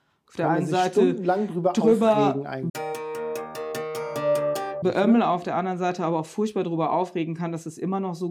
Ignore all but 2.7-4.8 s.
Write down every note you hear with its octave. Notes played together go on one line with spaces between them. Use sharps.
D#3 A#4
D#3
D#2
D#2
D#3
D#3
D2 A#4
D3
D2
D3 G4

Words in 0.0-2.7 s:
auf der einen Seite stundenlang drüber, drüber eigentlich.